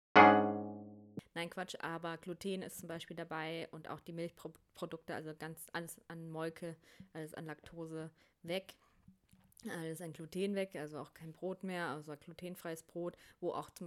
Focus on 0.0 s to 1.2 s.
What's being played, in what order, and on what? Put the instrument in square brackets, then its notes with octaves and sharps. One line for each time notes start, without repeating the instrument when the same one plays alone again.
[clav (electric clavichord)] G#2 C#4 D4 G#4 F#5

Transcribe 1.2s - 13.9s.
Nein, Quatsch, aber Gluten ist zum Beispiel dabei und auch die Milchprodukte, also ganz alles an Molke, alles an Laktose weg. Alles an Gluten weg, also auch kein Brot mehr, also glutenfreies Brot, wo auch zum